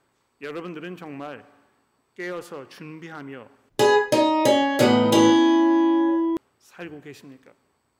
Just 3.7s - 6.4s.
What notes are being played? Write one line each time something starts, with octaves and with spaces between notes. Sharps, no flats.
G#4 B4
D#4
C#4
A2 E3 B3 D#4
C#4 E4